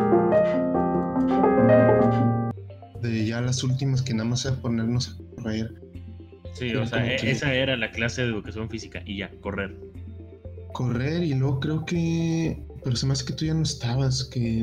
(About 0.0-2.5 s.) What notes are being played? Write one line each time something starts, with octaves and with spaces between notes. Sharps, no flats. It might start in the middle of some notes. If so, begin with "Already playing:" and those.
Already playing: A#2 F3 G#3 G4 G#4 A#4
F3 F4
F3 D#5
C4
F3 G4
F3
C4
G4
G3
G#4
A#2 C5
D#5
A#2 C5
G#4
A#2 G4
A#2